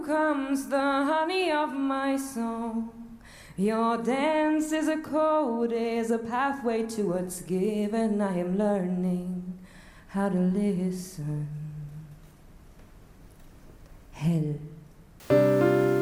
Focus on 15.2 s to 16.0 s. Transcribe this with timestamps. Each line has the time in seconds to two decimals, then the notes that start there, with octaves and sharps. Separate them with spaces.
15.30 C3 G3 D4
15.61 F4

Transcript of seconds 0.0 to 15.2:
comes the honey of my song. Your dance is a code, is a pathway towards giving. I am learning how to listen. Hell,